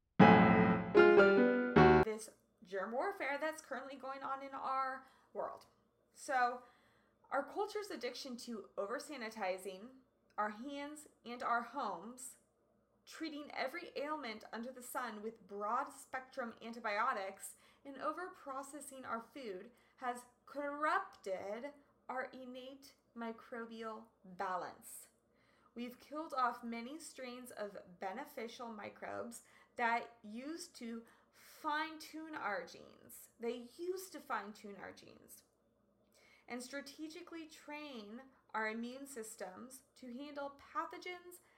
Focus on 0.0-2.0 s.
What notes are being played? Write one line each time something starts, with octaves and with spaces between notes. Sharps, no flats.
B1 F2 A2 G#5
G#3 F4 F6
G3 D5 F6
B3
D#2 F#4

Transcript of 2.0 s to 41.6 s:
this germ warfare that's currently going on in our world. So, our culture's addiction to over sanitizing our hands and our homes, treating every ailment under the sun with broad spectrum antibiotics, and over processing our food has corrupted our innate microbial balance. We've killed off many strains of beneficial microbes that used to fine tune our genes. They used to fine tune our genes and strategically train our immune systems to handle pathogens,